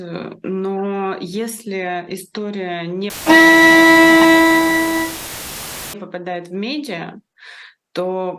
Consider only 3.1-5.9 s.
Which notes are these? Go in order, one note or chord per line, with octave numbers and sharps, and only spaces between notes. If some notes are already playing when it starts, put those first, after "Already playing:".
E4 B5